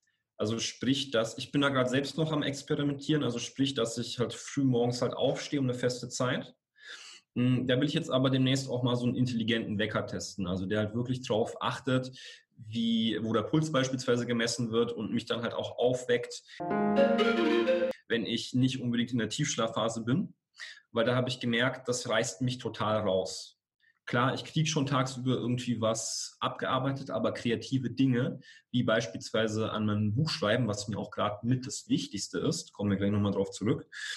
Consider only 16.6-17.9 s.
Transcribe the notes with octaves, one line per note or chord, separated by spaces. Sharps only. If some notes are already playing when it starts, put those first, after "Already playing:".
Already playing: D#3 F3
G#3
A#3 C#5
G#4
A#4
F4
D#4
F4
C5